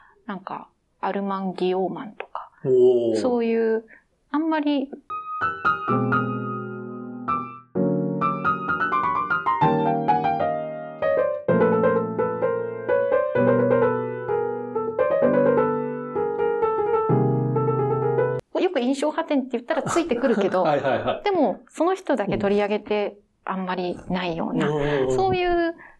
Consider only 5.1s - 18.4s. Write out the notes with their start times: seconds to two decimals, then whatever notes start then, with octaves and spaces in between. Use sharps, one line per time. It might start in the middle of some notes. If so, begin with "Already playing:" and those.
Already playing: D#6
5.41 E6 F#6
5.65 D#6 F6
5.88 B2 G#3 C4 D6 E6
6.12 D#6 F6
7.28 D6 E6
7.75 D3 F#3 A#3 C#4
8.21 D6 E6
8.45 D#6 F6
8.68 D#6 F6
8.80 E6 F#6
8.92 C6 D6
9.03 B5 C#6
9.15 C6 D6
9.30 D#6 F6
9.46 A#5 C6
9.61 D#3 G3 A#3 C#4 G5 A5
9.85 F5 G5
10.08 F#5 G#5
10.24 F5 G5
10.40 D#5 F5
11.02 C#5 D#5
11.17 C5 D5
11.48 A#2 F3 A3 C#4 A#4 C5
11.60 A4 B4
11.72 A4
11.83 A#4 C5
11.95 A4
12.18 A4 B4
12.42 A#4 C5
12.89 B4 C#5
13.11 C5 D5
13.35 B2 G3 B3 B4 C#5
13.47 A#4 C5
13.59 B4 C#5
13.70 A#4 C5
13.82 A4 B4
14.28 G#4 A#4
14.75 A4
14.87 A4
14.99 C5 D5
15.10 C#5 D#5
15.22 D3 G3 B3 C5 D5
15.33 B4 C#5
15.45 A#4 C5
15.57 A4 B4
16.15 G#4 A#4
16.38 G#4 A#4
16.62 A4
16.78 G#4
16.86 A#4
16.93 A4
17.09 C3 D#3 G3 A#3 G#4
17.56 A4
17.67 A4
17.79 G#4
17.90 A4
18.02 G#4 A#4
18.18 A4 B4